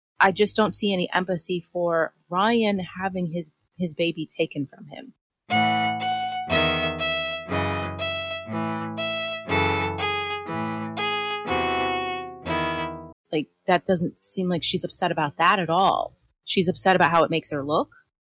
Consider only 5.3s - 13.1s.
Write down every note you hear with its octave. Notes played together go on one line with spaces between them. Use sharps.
A2 E3 F#5
F#5
E2 D#3 E5
E5
F#2 C#3 E3 D#5
E5
A2 E3
E5
F#2 C#3 E3 A4
G#4
A2 E3
G#4
E2 C3 E3 F#4
E2 D#3 E4